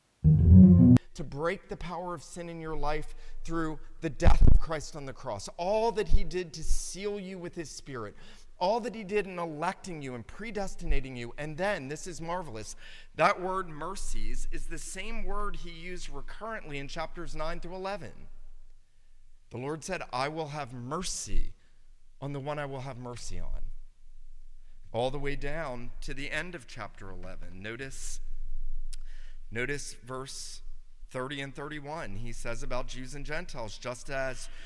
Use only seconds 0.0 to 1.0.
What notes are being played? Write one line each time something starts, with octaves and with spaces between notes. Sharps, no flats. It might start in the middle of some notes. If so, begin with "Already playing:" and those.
D#2
E1
F#2
F3
B2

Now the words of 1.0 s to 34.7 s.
to break the power of sin in your life through the death of Christ on the cross, all that he did to seal you with his spirit, all that he did in electing you and predestinating you. And then, this is marvelous, that word mercies is the same word he used recurrently in chapters 9 through 11. The Lord said, I will have mercy on the one I will have mercy on all the way down to the end of chapter 11. Notice, notice verse 30 and 31. He says about Jews and Gentiles, just as